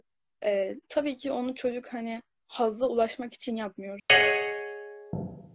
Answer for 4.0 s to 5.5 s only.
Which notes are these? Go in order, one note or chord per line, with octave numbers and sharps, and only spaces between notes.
G#4 C#5 D#5 F#5